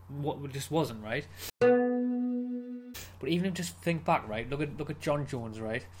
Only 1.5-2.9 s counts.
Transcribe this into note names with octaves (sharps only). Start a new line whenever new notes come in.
B3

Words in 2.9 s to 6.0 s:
But even if just think back, right? Look at look at Jon Jones, right?